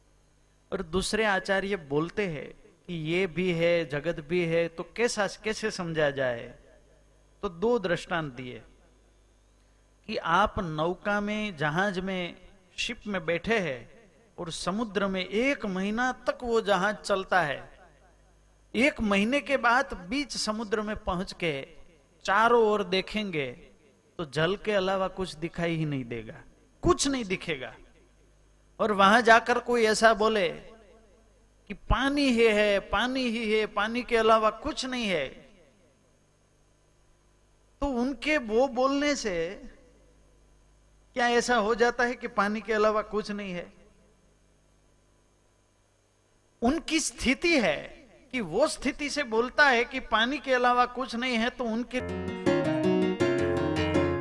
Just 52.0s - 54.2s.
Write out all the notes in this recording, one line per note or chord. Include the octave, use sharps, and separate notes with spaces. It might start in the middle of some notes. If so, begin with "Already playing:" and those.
Already playing: F2
F#3
A#3
D#3 C#4 F4
C3 C4 D#4
F#3
A#3
C3 C#4 F4
F2
D#3
F2
C#3 C#4 F4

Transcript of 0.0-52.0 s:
और दूसरे आचार्य बोलते हैं कि ये भी है जगत भी है तो कैसा कैसे समझा जाए? तो दो दृष्टांत दिए कि आप नौका में, जहाज़ में, शिप में बैठे हैं और समुद्र में एक महीना तक वो जहाज़ चलता है। एक महीने के बाद बीच समुद्र में पहुँच के चारों ओर देखेंगे तो जल के अलावा कुछ दिखाई ही नहीं देगा, कुछ नहीं दिखेगा। और वहाँ जाकर कोई ऐसा बोले कि पानी ही है, पानी ही है, पानी के अलावा कुछ नहीं है। तो उनके वो बोलने से क्या ऐसा हो जाता है कि पानी के अलावा कुछ नहीं है? उनकी स्थिति है कि वो स्थिति से बोलता है कि पानी के अलावा कुछ नहीं है तो उनके